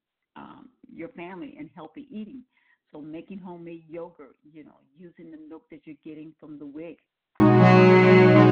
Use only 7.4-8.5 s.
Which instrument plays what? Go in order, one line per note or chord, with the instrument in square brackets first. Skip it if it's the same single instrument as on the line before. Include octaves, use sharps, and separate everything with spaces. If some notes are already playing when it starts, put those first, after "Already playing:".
Already playing: [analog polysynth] B2 G#3 D#4 F#4
[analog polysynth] B2 G#3 D#4 F#4 [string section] F#3
[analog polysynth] B2 G#3 D#4 F#4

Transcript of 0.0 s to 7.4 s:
um, your family and healthy eating. So making homemade yogurt, you know, using the milk that you're getting from the WIC,